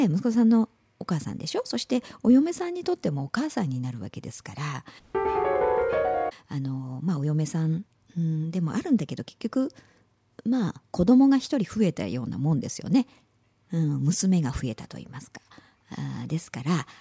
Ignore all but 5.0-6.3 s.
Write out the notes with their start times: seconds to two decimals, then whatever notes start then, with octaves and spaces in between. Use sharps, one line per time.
5.15 G4 A4
5.25 G4 A4
5.35 F#4 G#4
5.44 C#5
5.53 C5
5.61 A4 B4
5.77 A#4 C5
5.93 C#5 D#5
6.05 F#5
6.14 F5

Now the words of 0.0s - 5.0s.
息子さんのお母さんでしょ？そしてお嫁さんにとってもお母さんになるわけですから